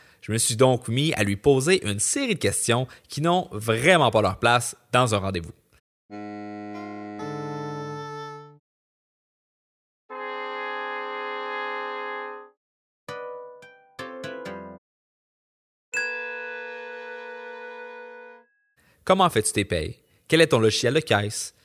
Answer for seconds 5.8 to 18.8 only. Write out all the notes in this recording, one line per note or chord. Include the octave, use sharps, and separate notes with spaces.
G#2
F4
D3 A4
C4 D4 G#4
B4 D5 D#5 F#5
G5
C4 F4 G4 A4 C#5 A5
E4 F4 B4 G#5 B5
F2 G3 F5
A#3 A4 B4 G#6 E7